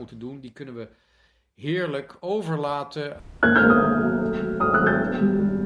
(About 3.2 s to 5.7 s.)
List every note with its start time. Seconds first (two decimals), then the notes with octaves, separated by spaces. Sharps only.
3.43 A#3 F#6 G#6
3.56 F6 G6
3.62 A#3
3.69 D#6 F6
3.83 A#3
4.02 F#3
4.22 A3
4.41 F#3
4.60 A3 D#6 F6
4.73 E6 F#6
4.80 F#3
4.86 G6 A6
5.00 B3
5.20 G3
5.39 G3